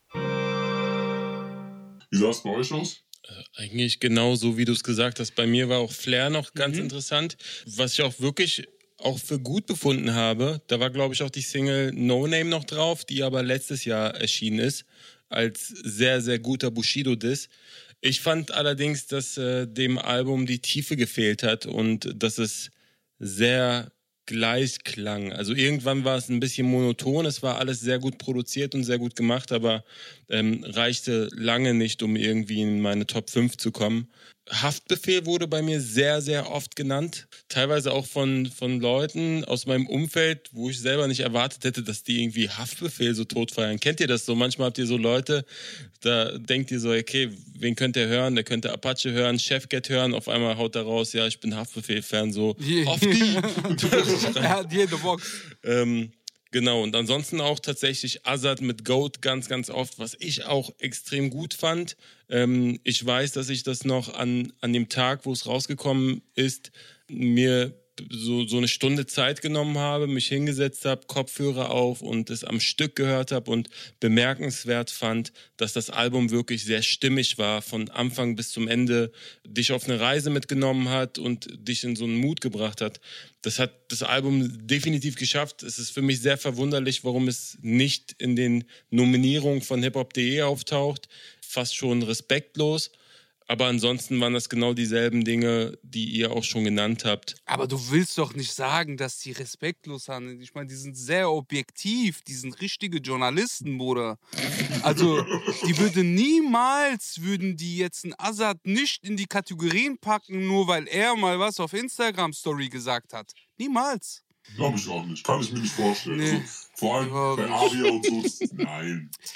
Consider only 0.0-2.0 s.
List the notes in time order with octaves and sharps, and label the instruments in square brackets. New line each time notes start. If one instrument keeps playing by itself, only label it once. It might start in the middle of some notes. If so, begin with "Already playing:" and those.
[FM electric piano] C#3 F3 [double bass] G3 C4 [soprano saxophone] A#4 [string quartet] C5 D6 E6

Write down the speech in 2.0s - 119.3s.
Wie sah es bei euch aus? Eigentlich genau so, wie du es gesagt hast. Bei mir war auch Flair noch ganz Mhm. interessant. Was ich auch wirklich auch für gut befunden habe, da war, glaube ich, auch die Single No Name noch drauf, die aber letztes Jahr erschienen ist, als sehr, sehr guter Bushido-Diss. Ich fand allerdings, dass äh, dem Album die Tiefe gefehlt hat und dass es sehr gleich klang. Also irgendwann war es ein bisschen monoton, es war alles sehr gut produziert und sehr gut gemacht, aber ähm, reichte lange nicht, um irgendwie in meine Top 5 zu kommen. Haftbefehl wurde bei mir sehr, sehr oft genannt. Teilweise auch von, von Leuten aus meinem Umfeld, wo ich selber nicht erwartet hätte, dass die irgendwie Haftbefehl so tot feiern. Kennt ihr das so? Manchmal habt ihr so Leute, da denkt ihr so, okay, wen könnt ihr hören? Der könnte Apache hören, Chefcat hören. Auf einmal haut er raus, ja, ich bin Haftbefehl-Fan, so Je- auf die. er hat jede Box. Ähm, genau, und ansonsten auch tatsächlich Azad mit Goat ganz, ganz oft, was ich auch extrem gut fand. Ähm, ich weiß, dass ich das noch an, an dem Tag, wo es rausgekommen ist, mir so, so eine Stunde Zeit genommen habe, mich hingesetzt habe, Kopfhörer auf und es am Stück gehört habe und bemerkenswert fand, dass das Album wirklich sehr stimmig war, von Anfang bis zum Ende, dich auf eine Reise mitgenommen hat und dich in so einen Mut gebracht hat. Das hat das Album definitiv geschafft. Es ist für mich sehr verwunderlich, warum es nicht in den Nominierungen von hiphop.de auftaucht. Fast schon respektlos. Aber ansonsten waren das genau dieselben Dinge, die ihr auch schon genannt habt. Aber du willst doch nicht sagen, dass die respektlos handeln. Ich meine, die sind sehr objektiv. Die sind richtige Journalisten, Bruder. Also, die würden niemals, würden die jetzt einen Assad nicht in die Kategorien packen, nur weil er mal was auf Instagram-Story gesagt hat. Niemals. Glaube ich auch nicht. Kann ich mir nicht vorstellen. Nee. Also, vor allem Überhaupt bei. Aria und so. Nein.